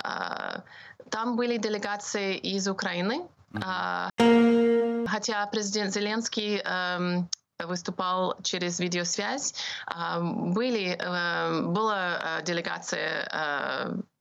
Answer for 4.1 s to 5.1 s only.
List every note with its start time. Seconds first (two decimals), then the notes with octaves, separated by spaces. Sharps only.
4.20 A#3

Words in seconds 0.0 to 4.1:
там были делегации из Украины, uh-huh.